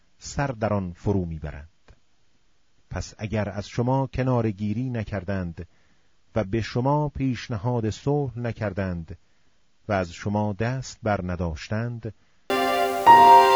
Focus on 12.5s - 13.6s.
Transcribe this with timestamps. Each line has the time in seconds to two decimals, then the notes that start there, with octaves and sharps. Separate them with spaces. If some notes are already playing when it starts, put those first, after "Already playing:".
Already playing: C4 G4 D5 F5
13.07 G4 C5 F5 A#5